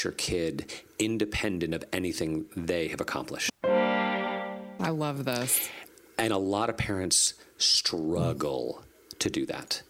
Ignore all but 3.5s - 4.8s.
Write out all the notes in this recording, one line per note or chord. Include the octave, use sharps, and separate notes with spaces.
G3 A#3 D4 G4 C5